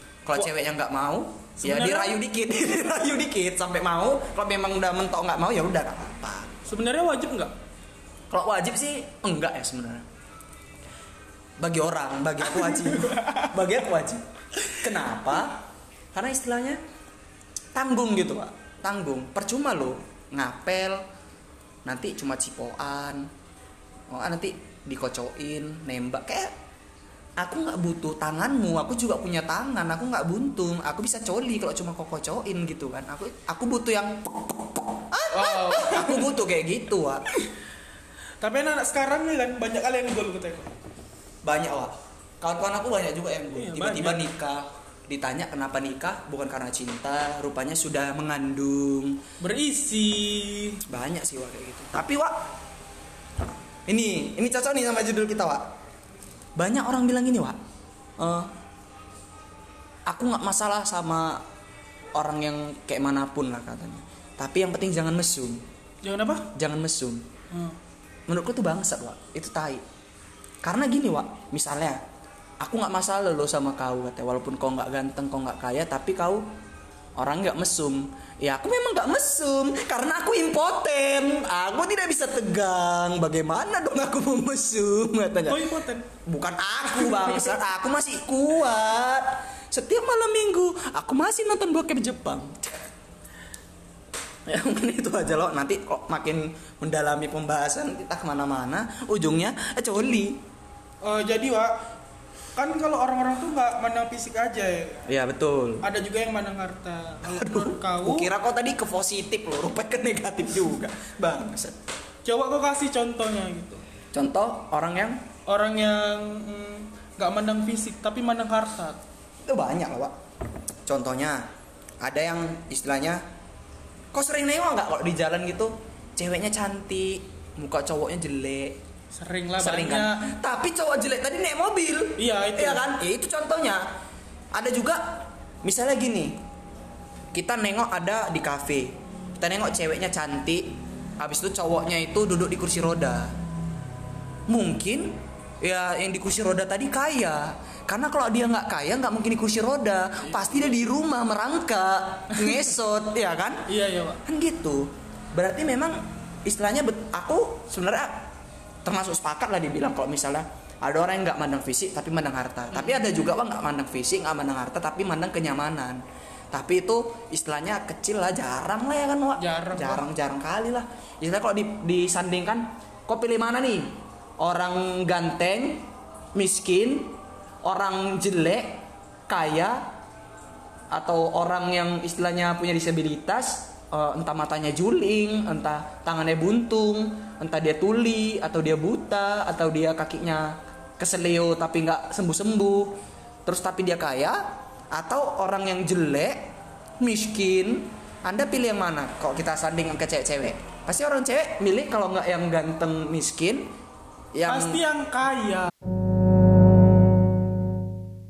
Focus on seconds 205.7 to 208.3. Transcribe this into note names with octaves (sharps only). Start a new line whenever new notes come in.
G#1 F#3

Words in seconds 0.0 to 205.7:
Kalau ceweknya nggak mau ya dirayu dikit, dirayu dikit sampai mau. Kalau memang udah mentok nggak mau ya udah nggak apa-apa. Sebenarnya wajib nggak? Kalau wajib sih enggak ya sebenarnya. Bagi orang, bagi aku wajib. bagi aku wajib. Kenapa? Karena istilahnya tanggung gitu, Pak. Tanggung. Percuma lo ngapel nanti cuma cipoan. Oh, nanti dikocoin, nembak kayak aku nggak butuh tanganmu, aku juga punya tangan, aku nggak buntung, aku bisa coli kalau cuma kau kocoin gitu kan. Aku aku butuh yang Wow. aku butuh kayak gitu, Wak. Tapi anak-anak sekarang nih kan banyak kali yang gol katanya. Banyak wak. Kawan-kawan aku banyak juga yang Iya, tiba-tiba banyak. nikah. Ditanya kenapa nikah? Bukan karena cinta rupanya sudah mengandung. Berisi. banyak sih wak kayak gitu. Tapi wak ini ini cocok nih sama judul kita Wak. Banyak orang bilang gini Wak Eh, aku nggak masalah sama orang yang kayak mana pun lah katanya. Tapi yang penting jangan mesum. Jangan apa? jangan mesum. Hmm. menurutku tuh bangsat Wak. Itu tai karena gini Wak misalnya aku nggak masalah lo sama kau katanya walaupun kau nggak ganteng kau nggak kaya tapi kau orang nggak mesum. Ya aku memang nggak mesum karena aku impoten. Aku tidak bisa tegang. Bagaimana dong aku mau mesum? Katanya. Kau impoten. bukan aku bangsat. Aku masih kuat. Setiap malam minggu aku masih nonton bokep Jepang. Ya mungkin itu aja loh nanti kok makin mendalami pembahasan kita ke mana-mana ujungnya eh, coli Eh, jadi Wak, kan kalau orang-orang tuh nggak mandang fisik aja ya. ya betul Ada juga yang mandang harta. Kalau menurut kau, kira kau tadi ke positif loh rupanya ke negatif juga bangsat coba kau kasih contohnya gitu. contoh orang yang Orang yang mm, nggak mandang fisik tapi mandang harta. itu banyak loh pak contohnya ada yang istilahnya kau sering nengok nggak kalau di jalan gitu ceweknya cantik muka cowoknya jelek Sering lah sering banyak. kan? Tapi cowok jelek tadi naik mobil. Iya, itu. Iya kan? Ya, itu contohnya. Ada juga misalnya gini. Kita nengok ada di kafe. Kita nengok ceweknya cantik. Habis itu cowoknya itu duduk di kursi roda. Mungkin ya yang di kursi roda tadi kaya. Karena kalau dia nggak kaya nggak mungkin di kursi roda. Pasti dia di rumah merangkak ngesot ya kan? Iya iya kan gitu. Berarti memang istilahnya aku sebenarnya termasuk sepakat lah dibilang kalau misalnya ada orang yang nggak mandang fisik tapi mandang harta. Tapi ada juga bang nggak mandang fisik nggak mandang harta tapi mandang kenyamanan. Tapi itu istilahnya kecil lah jarang lah ya kan Wak? Jarang, jarang jarang kali lah. Istilahnya kalau di- disandingkan kau pilih mana nih? Orang ganteng miskin orang jelek kaya atau orang yang istilahnya punya disabilitas eh, entah matanya juling, entah tangannya buntung, entah dia tuli atau dia buta atau dia kakinya keseleo tapi nggak sembuh-sembuh, terus tapi dia kaya atau orang yang jelek, miskin, Anda pilih yang mana? Kok kita sandingkan ke cewek-cewek? Pasti orang cewek milih kalau nggak yang ganteng miskin, yang Pasti yang kaya.